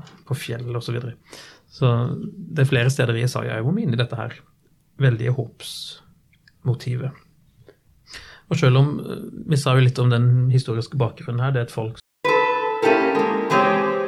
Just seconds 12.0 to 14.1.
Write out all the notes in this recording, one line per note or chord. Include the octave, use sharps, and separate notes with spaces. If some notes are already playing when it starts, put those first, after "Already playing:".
A4 B4
A#3 C#4 E4 G4 A4 A#4
G#3 A#3
E3 G#3 C4 G4 C#5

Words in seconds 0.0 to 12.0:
på fjell osv. Så, videre. så det er flere steder i Isaiah hvor vi er inne i dette her veldige håpsmotivet. Og selv om eh, vi sa jo litt om den historiske bakgrunnen her, det er et folk